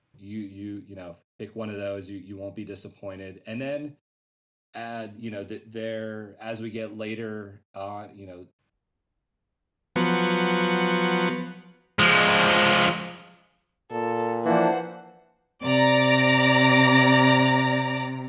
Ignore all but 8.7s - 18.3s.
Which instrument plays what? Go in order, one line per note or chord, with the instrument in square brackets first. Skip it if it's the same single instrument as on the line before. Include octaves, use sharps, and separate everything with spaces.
[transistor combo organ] F3 F#3 B3
[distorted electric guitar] F3 G#3
[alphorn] A#2 [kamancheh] A4
[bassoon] E3 [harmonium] F3 A#3 D4 [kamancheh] C5 F#5
[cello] C3 [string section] D5 A#5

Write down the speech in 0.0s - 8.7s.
you you you know, pick one of those, you you won't be disappointed. And then, add you know that there as we get later, uh, you know,